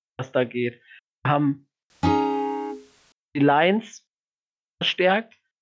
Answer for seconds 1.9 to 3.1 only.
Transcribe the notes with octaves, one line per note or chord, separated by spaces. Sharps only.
C#4 D#4 G#4 A#5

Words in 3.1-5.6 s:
die Lines verstärkt